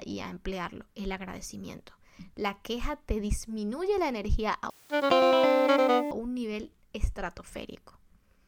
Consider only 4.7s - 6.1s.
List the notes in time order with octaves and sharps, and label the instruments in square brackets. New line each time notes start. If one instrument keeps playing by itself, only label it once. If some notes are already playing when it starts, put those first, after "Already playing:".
[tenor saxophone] D4
C#4
[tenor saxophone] C4 [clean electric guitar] F4
[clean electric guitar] F4
E4
D4
[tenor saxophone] C#4
C4
B3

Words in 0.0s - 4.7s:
y a emplearlo, el agradecimiento. La queja te disminuye la energía a